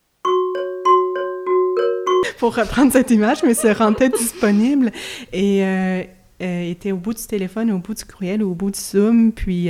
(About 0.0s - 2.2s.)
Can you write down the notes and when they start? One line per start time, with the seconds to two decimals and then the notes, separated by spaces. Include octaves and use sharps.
0.25 F#4 C#6
0.55 C#5
0.85 F#4 C6
1.16 C#5
1.46 F#4
1.77 A#4 C#5
2.06 F#4 C#6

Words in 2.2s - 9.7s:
pour reprendre cette image, mais se rendait disponible et euh, euh, était au bout du téléphone, au bout du courriel, au bout du Zoom, puis,